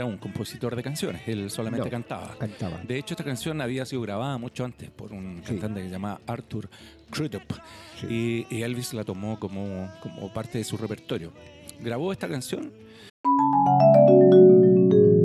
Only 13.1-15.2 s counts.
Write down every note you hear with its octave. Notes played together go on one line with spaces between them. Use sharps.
C#4 B5
C#3 A5
F#3 G#5
C#3 F#5
G#3 E5
B3 D5
C#4 F#4
F#3
A3 F#4
B2
F#3
C#4
A2 G#4
E3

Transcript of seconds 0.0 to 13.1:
un compositor de canciones, él solamente No, cantaba. cantaba. De hecho, esta canción había sido grabada mucho antes por un cantante que se llamaba Arthur Crudup Sí. y, y Elvis la tomó como, como parte de su repertorio. Grabó esta canción.